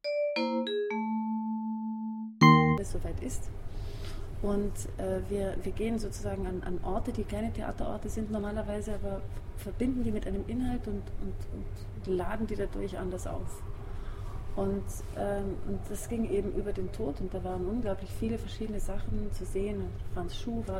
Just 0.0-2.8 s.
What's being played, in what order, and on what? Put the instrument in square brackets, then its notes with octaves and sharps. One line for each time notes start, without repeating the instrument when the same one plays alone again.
[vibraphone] D5
A#3 E4 C5
G#4
A3
[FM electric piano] D#2 C6 [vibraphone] A#4 G5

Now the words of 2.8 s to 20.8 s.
es soweit ist. Und äh, wir, wir gehen sozusagen an, an, Orte, die keine Theaterorte sind normalerweise, aber verbinden die mit einem Inhalt und, und, und laden die dadurch anders auf. Und, ähm, und das ging eben über den Tod und da waren unglaublich viele verschiedene Sachen zu sehen. Franz Schuh war